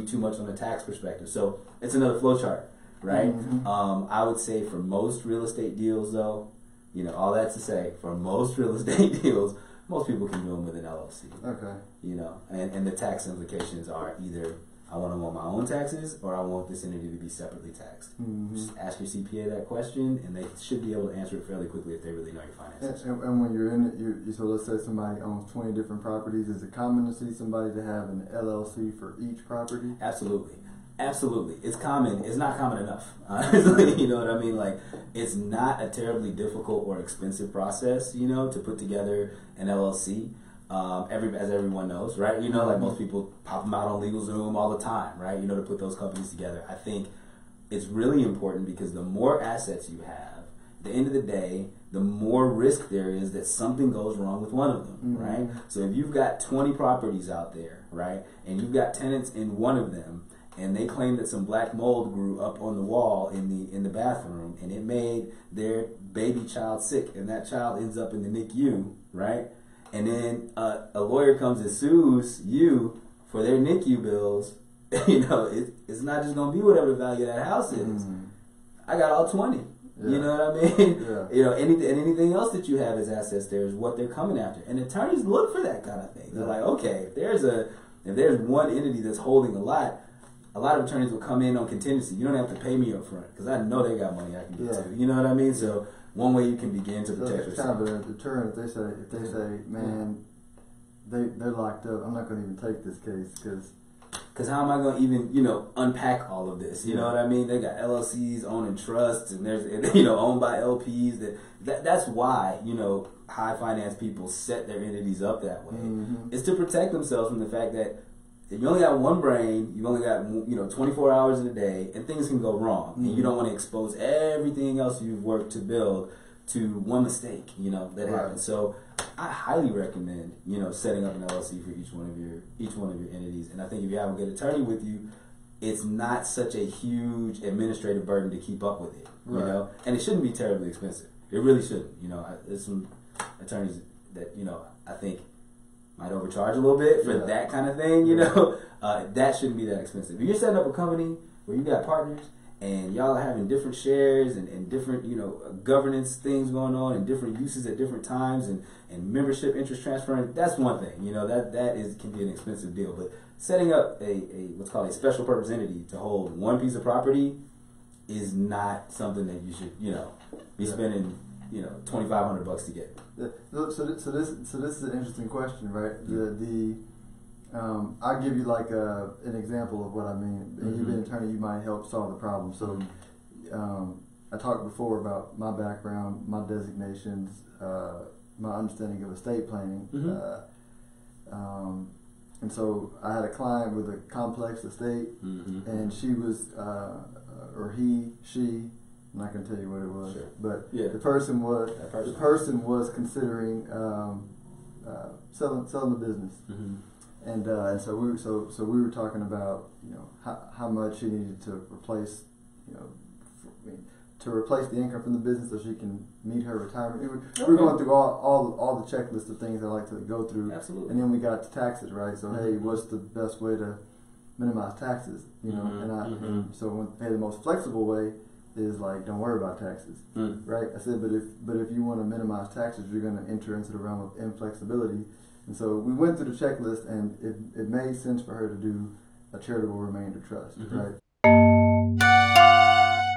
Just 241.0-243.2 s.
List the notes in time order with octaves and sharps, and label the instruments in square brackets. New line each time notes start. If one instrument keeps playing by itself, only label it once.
[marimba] G2 A#3 [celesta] D#5 A5 C#7
[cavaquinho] D5 [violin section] F#5 [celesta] F#6
[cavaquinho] F4 [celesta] D6 F7